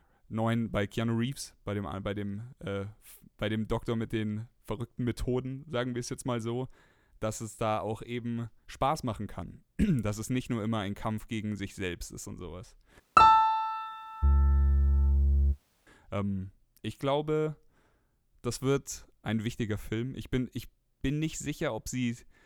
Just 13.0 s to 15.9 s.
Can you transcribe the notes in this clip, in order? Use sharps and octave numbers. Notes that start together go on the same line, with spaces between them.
A5 E6
C#2